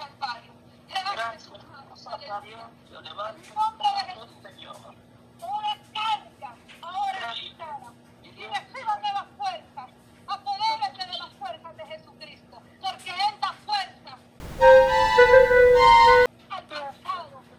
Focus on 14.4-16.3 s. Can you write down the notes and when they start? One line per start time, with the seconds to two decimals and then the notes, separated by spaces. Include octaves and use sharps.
14.60 C5 G#5 A#5
14.89 A5 B5
15.18 B4
15.33 C5
15.47 B4
15.76 A#5 C6
16.06 B4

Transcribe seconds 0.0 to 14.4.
Calvario. Levante sus manos. Aleluya. En nombre de Jesús. Señor. Toda carga ahora quitada. Y reciba nuevas fuerzas. Apodérese de las fuerzas de Jesucristo. Porque Él da fuerza